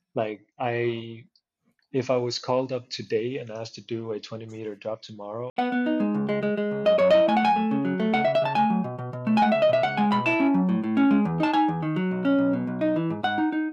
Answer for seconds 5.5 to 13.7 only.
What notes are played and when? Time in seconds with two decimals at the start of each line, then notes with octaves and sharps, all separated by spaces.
5.58 B3 F#5
5.72 B3
5.86 D#4
6.00 G#3
6.14 C#2
6.29 G#3
6.43 G#3
6.57 G#3
6.71 C#2
6.85 F#2 D#5
6.99 F#2 C#5
7.11 E4 D#5
7.28 A3 G#5
7.37 F#5
7.42 F#2 G#5
7.56 A3
7.71 C#3
7.85 F#3
8.00 A3
8.13 C#2 F#5
8.25 E5
8.27 C#3
8.35 E5
8.42 C#3 A5
8.55 A3 G#5
8.70 F#3
8.84 B2
8.99 B2
9.13 B2
9.27 A3
9.37 G#5
9.41 G#3 F#5
9.52 C#2 E5
9.62 D#5
9.69 B2 E5
9.83 C#2 F#5
9.97 G#3 G#5
10.12 B2 B5
10.26 E4 A5
10.40 C#4
10.54 F#3
10.69 A2
10.84 A2
10.97 C#4
11.11 G#3
11.25 E2
11.40 D#4 A5
11.54 D#4 G#5
11.68 E2
11.83 D#3
11.96 F#3
12.11 B1
12.25 C#4
12.39 B1
12.53 B2
12.67 B1
12.81 D#4
12.96 E3
13.10 G#2
13.23 G#2 F#5
13.38 D#4
13.52 D#4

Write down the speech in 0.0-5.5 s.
Like I, if I was called up today and asked to do a 20 meter drop tomorrow,